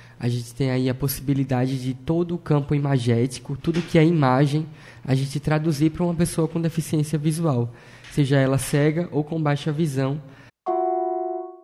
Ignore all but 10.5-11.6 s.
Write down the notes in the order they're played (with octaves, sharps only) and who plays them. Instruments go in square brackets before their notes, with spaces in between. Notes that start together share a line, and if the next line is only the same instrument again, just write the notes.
[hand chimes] F4 F#4 E5 F#5 C#6